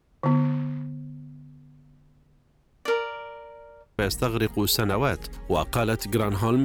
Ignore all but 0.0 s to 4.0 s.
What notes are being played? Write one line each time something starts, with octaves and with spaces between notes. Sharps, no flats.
D3 B3
A#4 D5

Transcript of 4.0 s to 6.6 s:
يستغرق سنوات وقالت جرانهولم